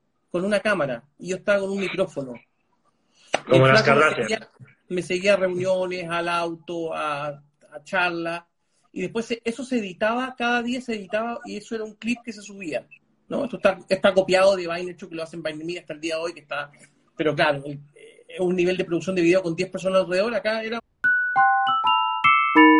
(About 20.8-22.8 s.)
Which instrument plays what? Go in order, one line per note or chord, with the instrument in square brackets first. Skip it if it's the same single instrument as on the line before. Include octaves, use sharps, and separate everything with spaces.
[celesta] F#6
G5 C6 F#6
E6 F#7
A5 B5 E6 F7
D6 E6 C7 C#7 E7 G7
D#4 A#4 B5 A6 C#7 F7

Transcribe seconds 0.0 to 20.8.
con una cámara y yo estaba con un micrófono. Como las me, seguía, a reuniones, al auto, a, a charlas y después eso se editaba, cada día se editaba y eso era un clip que se subía. ¿no? Esto está, está copiado de Vine, hecho que lo hacen Vine hasta el día de hoy, que está, pero claro, es un nivel de producción de video con 10 personas alrededor, acá era